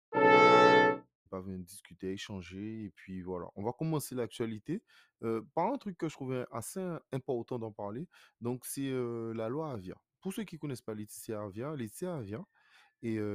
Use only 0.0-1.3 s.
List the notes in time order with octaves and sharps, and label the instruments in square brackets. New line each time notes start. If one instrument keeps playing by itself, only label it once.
[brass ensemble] B1 C#3 C#4 A4